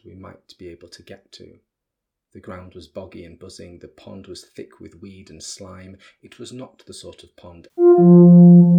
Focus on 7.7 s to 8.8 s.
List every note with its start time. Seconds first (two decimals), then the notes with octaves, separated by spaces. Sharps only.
7.77 F4
7.98 F3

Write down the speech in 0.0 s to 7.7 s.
we might be able to get to. The ground was boggy and buzzing, the pond was thick with weed and slime. It was not the sort of pond